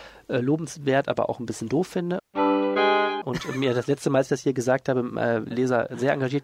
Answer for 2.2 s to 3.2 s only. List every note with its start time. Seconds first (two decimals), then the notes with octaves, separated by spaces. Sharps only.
2.35 G3 D4 B4 A5 E6
2.76 G#3 G4 G5 G#5